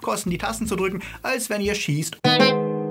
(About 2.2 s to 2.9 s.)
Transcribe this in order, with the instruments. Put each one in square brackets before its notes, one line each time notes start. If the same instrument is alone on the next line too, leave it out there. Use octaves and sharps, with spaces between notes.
[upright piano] D#3 [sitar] B3
[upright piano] G#3 [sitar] C4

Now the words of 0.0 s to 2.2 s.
kosten, die Tasten zu drücken, als wenn ihr schießt